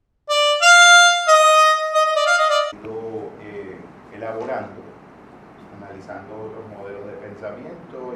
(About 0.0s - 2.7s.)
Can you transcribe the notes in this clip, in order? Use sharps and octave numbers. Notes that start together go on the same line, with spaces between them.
D5
F5
D#5
D#5
D#5
D5
F5
D#5
D5